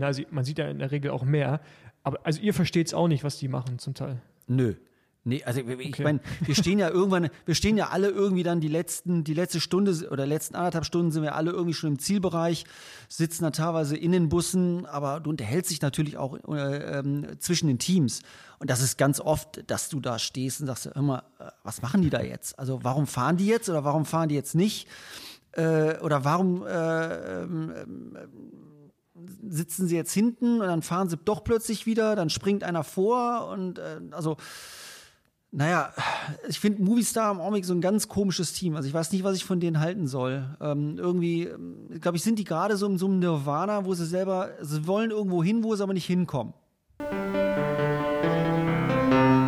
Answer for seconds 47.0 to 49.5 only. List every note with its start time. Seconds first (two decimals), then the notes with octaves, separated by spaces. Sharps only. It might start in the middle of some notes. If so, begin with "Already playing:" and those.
Already playing: D4
47.12 G3
47.34 D4
47.57 D3
47.78 D3
48.00 D4
48.23 E3
48.45 E3
48.67 C2
48.89 C4
49.11 C3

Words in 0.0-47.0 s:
Also man sieht ja in der Regel auch mehr. Aber also ihr versteht es auch nicht, was die machen zum Teil. Nö. Nee, also ich Okay. meine, wir stehen ja irgendwann, wir stehen ja alle irgendwie dann die letzten, die letzte Stunde oder letzten anderthalb Stunden sind wir alle irgendwie schon im Zielbereich, sitzen da teilweise in den Bussen, aber du unterhältst dich natürlich auch äh, ähm, zwischen den Teams. Und das ist ganz oft, dass du da stehst und sagst, hör mal, äh, was machen die da jetzt? Also warum fahren die jetzt oder warum fahren die jetzt nicht? Äh, oder warum äh, ähm, sitzen sie jetzt hinten und dann fahren sie doch plötzlich wieder, dann springt einer vor und äh, also naja, ich finde Movistar im Augenblick so ein ganz komisches Team. Also ich weiß nicht, was ich von denen halten soll. Ähm, irgendwie, ähm, glaube ich, sind die gerade so in so einem Nirvana, wo sie selber, sie wollen irgendwo hin, wo sie aber nicht hinkommen.